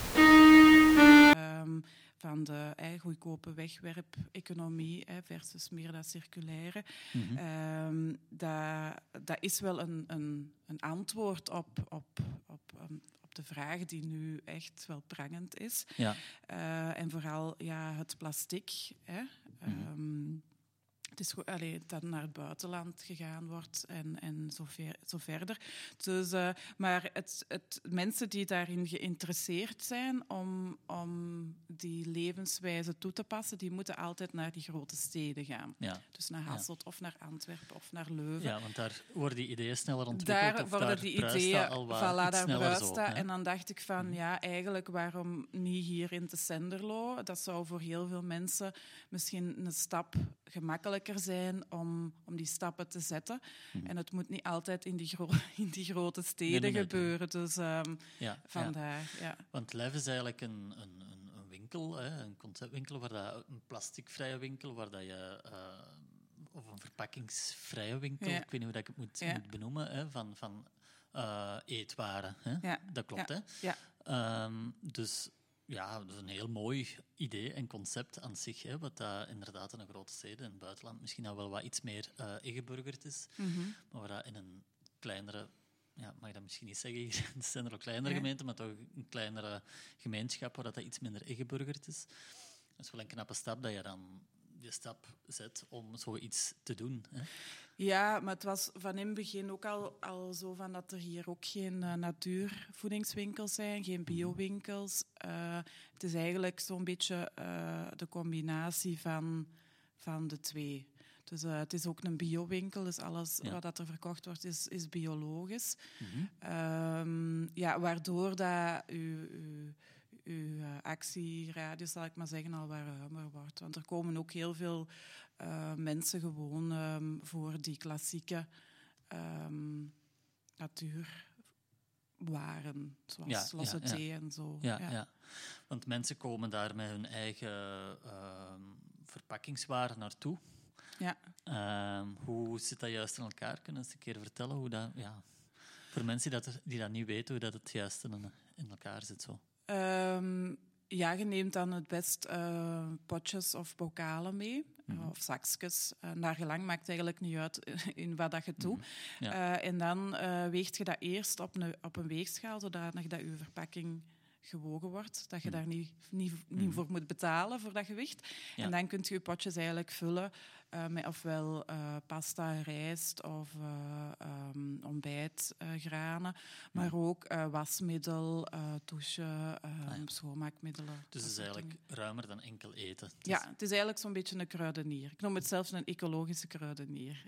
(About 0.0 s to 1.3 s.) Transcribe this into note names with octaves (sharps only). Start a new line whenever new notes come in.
D#4
D4